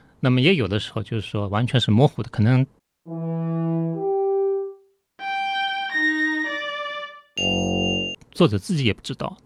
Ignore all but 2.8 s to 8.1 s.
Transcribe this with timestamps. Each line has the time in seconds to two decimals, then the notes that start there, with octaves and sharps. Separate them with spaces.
3.08 E3
3.95 G4
5.21 G5
5.92 D#4 A#6
6.47 D5
7.38 F#1 F7